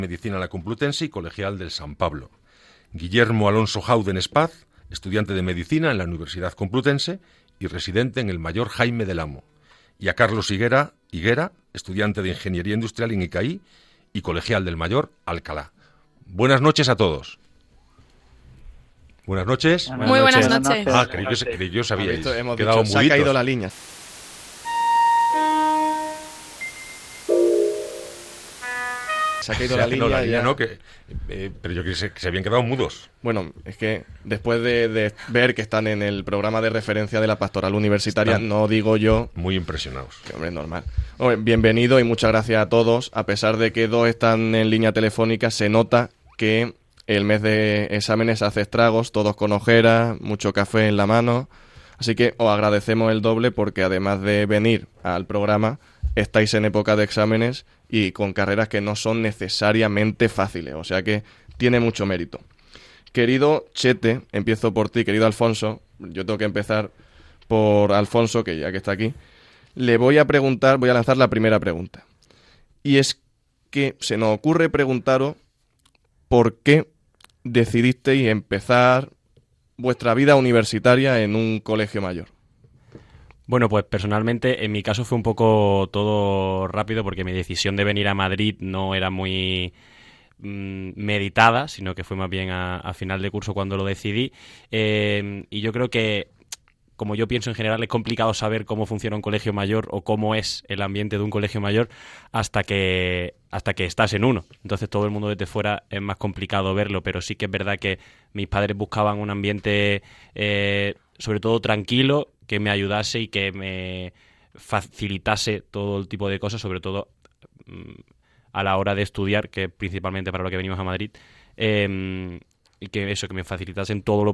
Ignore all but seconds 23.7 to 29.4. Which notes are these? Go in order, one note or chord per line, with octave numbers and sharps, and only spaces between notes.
A#5
D#4
C7
F4 G#4 A#4 C5 D5 D#5
B3
D#5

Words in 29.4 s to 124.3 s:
se ha caído la línea. ¿no? que, eh, pero yo creí que se habían quedado mudos. Bueno, es que después de, ver que están en el programa de referencia de la pastoral universitaria, no digo yo. Muy impresionados. Que, hombre, normal. bienvenido y muchas gracias a todos. A pesar de que dos están en línea telefónica, se nota que el mes de exámenes hace estragos, todos con ojeras, mucho café en la mano. Así que os agradecemos el doble porque además de venir al programa, estáis en época de exámenes y con carreras que no son necesariamente fáciles, o sea que tiene mucho mérito. Querido Chete, empiezo por ti, querido Alfonso, yo tengo que empezar por Alfonso, que ya que está aquí, le voy a preguntar, voy a lanzar la primera pregunta. Y es que se nos ocurre preguntaros por qué decidisteis empezar vuestra vida universitaria en un colegio mayor? Bueno, pues personalmente en mi caso fue un poco todo rápido porque mi decisión de venir a Madrid no era muy mm, meditada, sino que fue más bien a, final de curso cuando lo decidí. Eh, y yo creo que como yo pienso en general, es complicado saber cómo funciona un colegio mayor o cómo es el ambiente de un colegio mayor hasta que, hasta que estás en uno. Entonces todo el mundo desde fuera es más complicado verlo, pero sí que es verdad que mis padres buscaban un ambiente eh, sobre todo tranquilo, que me ayudase y que me facilitase todo el tipo de cosas, sobre todo mm, a la hora de estudiar, que principalmente para lo que venimos a Madrid. Em, y que eso, que me facilitasen todo lo